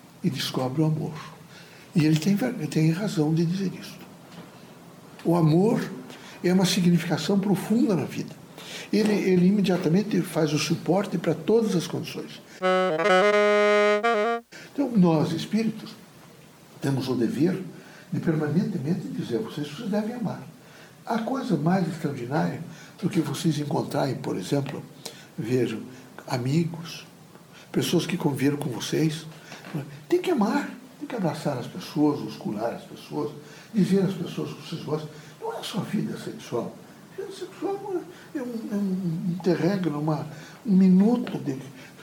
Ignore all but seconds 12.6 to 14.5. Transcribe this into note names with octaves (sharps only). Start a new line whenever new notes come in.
F#3
D#3
E3
G#3
F#3
G#3
G#3
A#3
G#3
A#3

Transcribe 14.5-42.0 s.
Então, nós, espíritos, temos o dever de permanentemente dizer a vocês que vocês devem amar. A coisa mais extraordinária do que vocês encontrarem, por exemplo, vejam, amigos, pessoas que conviveram com vocês, tem que amar, tem que abraçar as pessoas, muscular as pessoas, dizer às pessoas que vocês gostam. Não é só vida sexual sexual é um, é um interregno, uma, um minuto de,